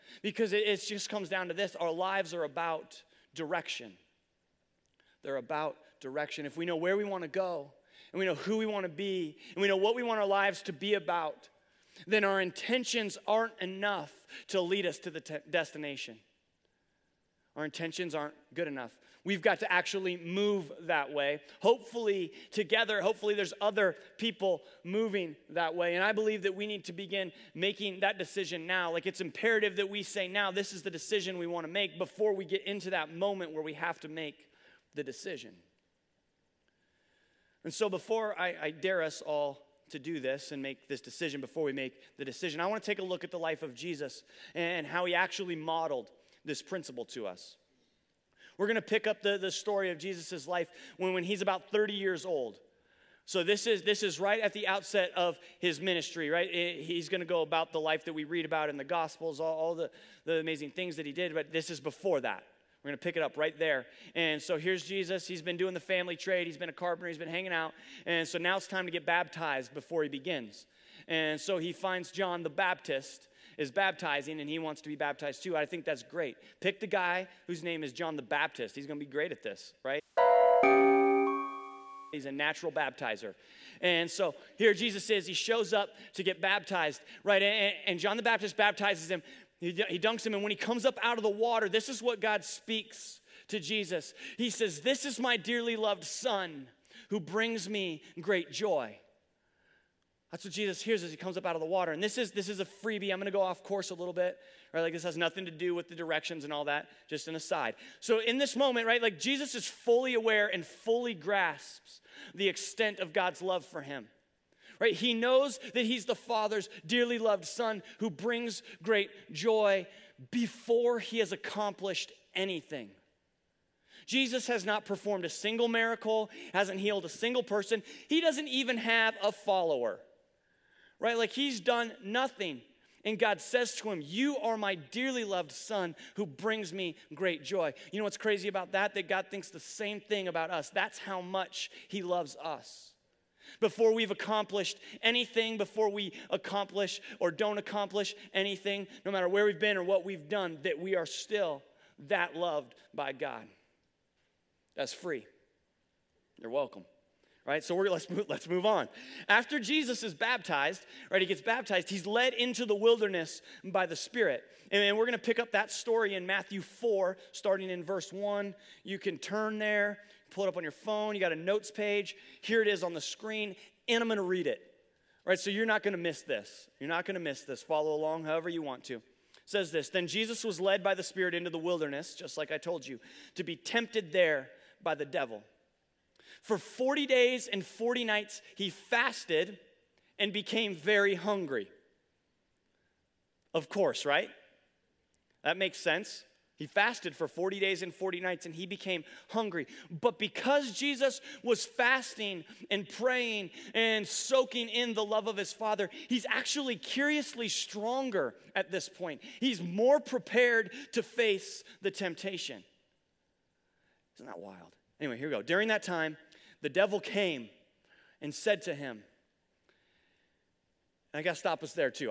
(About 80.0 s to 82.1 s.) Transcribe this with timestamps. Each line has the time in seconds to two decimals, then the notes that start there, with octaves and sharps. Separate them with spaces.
80.17 B4 C#5 E5 F5 A#5 B5
80.63 C#4 G4 G5 D#6 C#7 D7
81.27 C#6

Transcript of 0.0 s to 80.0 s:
because it, it just comes down to this our lives are about direction. They're about direction. If we know where we want to go, and we know who we want to be, and we know what we want our lives to be about, then our intentions aren't enough to lead us to the te- destination. Our intentions aren't good enough. We've got to actually move that way. Hopefully, together, hopefully, there's other people moving that way. And I believe that we need to begin making that decision now. Like it's imperative that we say now, this is the decision we want to make before we get into that moment where we have to make the decision. And so, before I, I dare us all to do this and make this decision, before we make the decision, I want to take a look at the life of Jesus and how he actually modeled this principle to us. We're going to pick up the, the story of Jesus' life when, when he's about 30 years old. So this is this is right at the outset of his ministry, right? He's going to go about the life that we read about in the Gospels, all, all, the, the amazing things that he did, but this is before that. We're going to pick it up right there. And so here's Jesus. He's been doing the family trade. He's been a carpenter. He's been hanging out. And so now it's time to get baptized before he begins. And so he finds John the Baptist is baptizing and he wants to be baptized too. I think that's great. Pick the guy whose name is John the Baptist. He's going to be great at this, right?